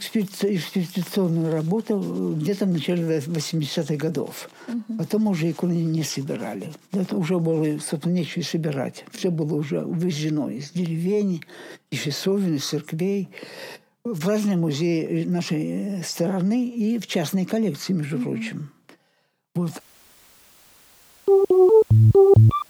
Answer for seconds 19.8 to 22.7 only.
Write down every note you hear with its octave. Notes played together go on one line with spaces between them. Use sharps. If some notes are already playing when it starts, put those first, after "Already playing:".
G4
F#4
A4
A2
G4
A2
D6